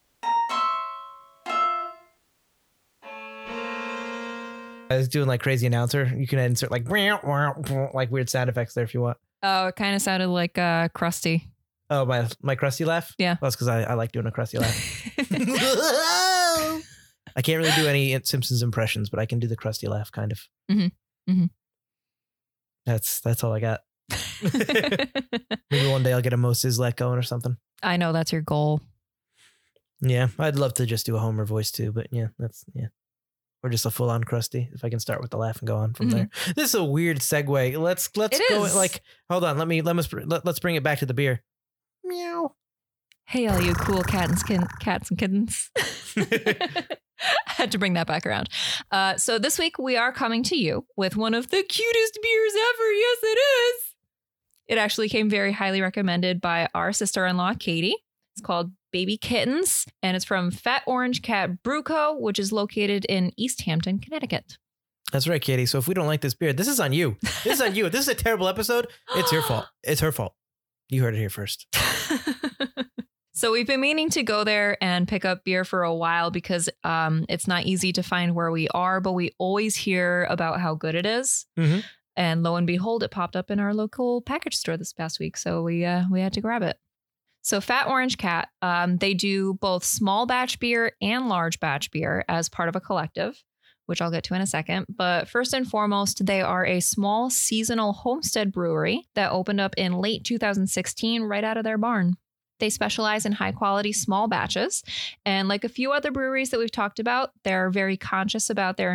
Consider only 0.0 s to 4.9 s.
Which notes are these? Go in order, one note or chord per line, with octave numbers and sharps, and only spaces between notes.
A#5
C#5 E5 C6
F4 E5
A3 C#5
A#3 C5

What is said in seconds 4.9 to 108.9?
I was doing like crazy announcer. You can insert like like weird sound effects there if you want. Oh, it kind of sounded like uh, Krusty. Oh, my my Krusty laugh. Yeah. that's because I, I like doing a Krusty laugh. I can't really do any Simpsons impressions, but I can do the Krusty laugh, kind of. Mhm. Mhm. That's that's all I got. Maybe one day I'll get a Moe Szyslak going or something. I know that's your goal. Yeah, I'd love to just do a Homer voice too, but yeah, that's yeah. Or just a full on Krusty. If I can start with the laugh and go on from Mhm. there. This is a weird segue. Let's let's It go is. like hold on. Let me let us let, let's bring it back to the beer. Meow. Hey, all you cool cat and skin, cats and kittens. I had to bring that back around. Uh, so this week we are coming to you with one of the cutest beers ever. Yes, it is. It actually came very highly recommended by our sister-in-law, Katie. It's called Baby Kittens, and it's from Fat Orange Cat Brew Co., which is located in East Hampton, Connecticut. That's right, Katie. So if we don't like this beer, this is on you. This is on you. This is a terrible episode. It's your fault. It's her fault. You heard it here first. so we've been meaning to go there and pick up beer for a while because um, it's not easy to find where we are, but we always hear about how good it is. Mhm. And lo and behold, it popped up in our local package store this past week, so we uh, we had to grab it. So Fat Orange Cat, um, they do both small batch beer and large batch beer as part of a collective, which I'll get to in a second. But first and foremost, they are a small seasonal homestead brewery that opened up in late 2016 right out of their barn. They specialize in high quality small batches. And like a few other breweries that we've talked about, they're very conscious about their